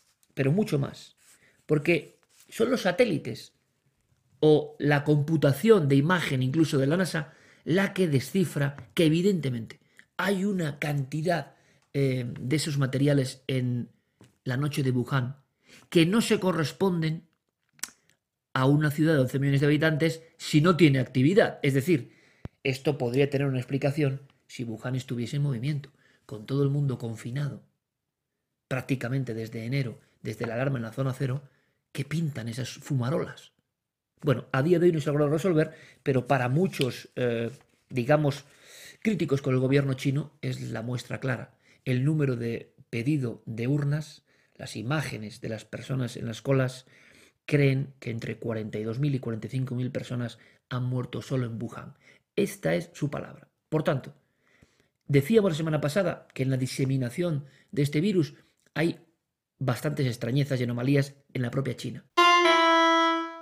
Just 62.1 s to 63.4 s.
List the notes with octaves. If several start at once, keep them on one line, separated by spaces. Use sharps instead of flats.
F4
E4